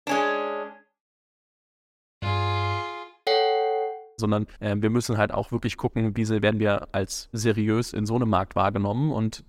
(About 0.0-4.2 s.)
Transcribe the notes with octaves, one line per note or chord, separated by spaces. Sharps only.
G#3 C#4 D4
G2 F4 G#4
A4 C#5 F#5 G5 C7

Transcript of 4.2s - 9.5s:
sondern äh, wir müssen halt auch wirklich gucken, wie werden wir als seriös in so einem Markt wahrgenommen. Und